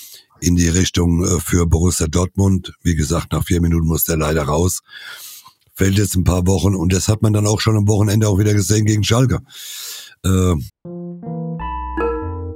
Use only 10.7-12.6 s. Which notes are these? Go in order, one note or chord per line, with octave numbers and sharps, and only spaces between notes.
F3
E3 A#3
B1 A5 B5
D#4 A#4
F2